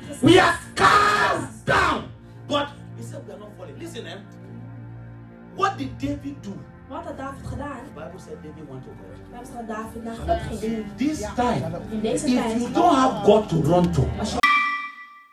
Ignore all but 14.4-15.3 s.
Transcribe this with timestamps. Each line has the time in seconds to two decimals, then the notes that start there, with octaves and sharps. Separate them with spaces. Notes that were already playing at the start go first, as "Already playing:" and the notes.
14.43 D6 B6 D7